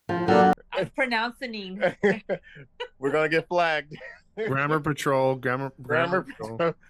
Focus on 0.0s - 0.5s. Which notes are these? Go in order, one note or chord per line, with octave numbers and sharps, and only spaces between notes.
F3
F#3 A#3 D4 F4 A4